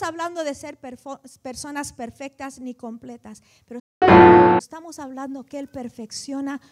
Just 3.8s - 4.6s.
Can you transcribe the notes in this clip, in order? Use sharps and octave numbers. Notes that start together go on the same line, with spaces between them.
F#4
B1 A2 F#3 F4